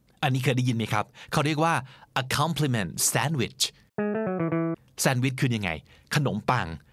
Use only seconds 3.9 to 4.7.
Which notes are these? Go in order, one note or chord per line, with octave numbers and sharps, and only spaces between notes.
G#3
A3
F#3
E3
E3